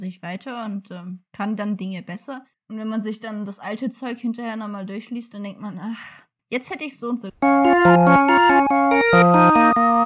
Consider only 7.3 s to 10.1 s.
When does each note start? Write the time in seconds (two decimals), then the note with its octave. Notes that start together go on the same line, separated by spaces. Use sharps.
7.42 C#4 F5
7.65 F4
7.85 F3 A#5
7.90 G#5
8.07 C#4
8.29 F4 A#5
8.49 C#4 G#5
8.70 C#4 F5
8.91 A#4
9.13 F3 D#6
9.34 D#4
9.55 A#3
9.76 A#3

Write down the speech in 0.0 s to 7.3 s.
sich weiter und ähm, kann dann Dinge besser. Und wenn man sich dann das alte Zeug hinterher nochmal durchliest, dann denkt man, ach, jetzt hätte ich so und so